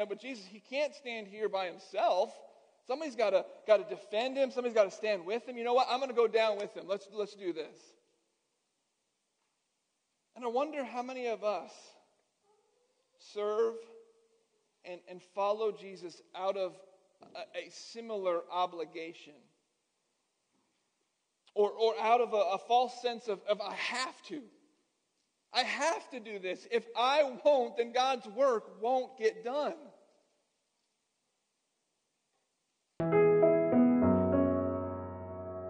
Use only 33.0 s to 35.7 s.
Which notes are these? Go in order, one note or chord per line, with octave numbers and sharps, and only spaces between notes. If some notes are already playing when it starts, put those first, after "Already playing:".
Already playing: E3
G#4
E4
B3
F#2
C#4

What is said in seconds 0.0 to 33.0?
up with Jesus. He can't stand here by himself. Somebody's got to, got to defend him. Somebody's got to stand with him. You know what? I'm going to go down with him. Let's, let's do this. And I wonder how many of us serve and, and follow Jesus out of a, a similar obligation or, or out of a, a false sense of, of I have to. I have to do this. If I won't, then God's work won't get done.